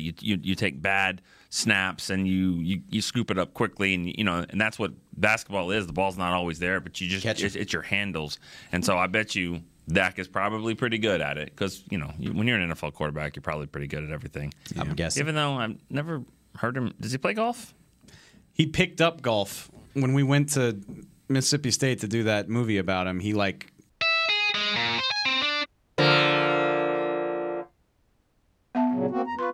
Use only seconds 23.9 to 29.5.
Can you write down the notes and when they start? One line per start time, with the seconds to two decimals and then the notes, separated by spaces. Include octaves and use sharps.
24.02 E5
24.29 G#4
24.55 G#3
24.76 A#2
24.99 C5
25.11 G#5
25.25 C4
25.41 D4
25.98 D3 F3 A#3
28.75 B3 E5 A5
28.91 A#2 C#3 F#3
29.10 A#3 C4 F#4
29.27 E2 A#5
29.39 F4 B4 C6 C#6